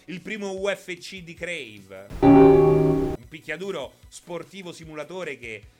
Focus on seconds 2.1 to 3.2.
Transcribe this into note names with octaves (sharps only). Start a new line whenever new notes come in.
D#3 C#4 F#4 G4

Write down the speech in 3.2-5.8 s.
Un picchiaduro sportivo simulatore che